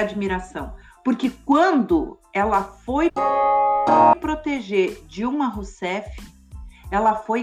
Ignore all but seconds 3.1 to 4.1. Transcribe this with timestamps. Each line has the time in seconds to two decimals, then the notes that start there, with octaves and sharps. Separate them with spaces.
3.16 G#4 C#5 D#5
3.87 A#2 D#3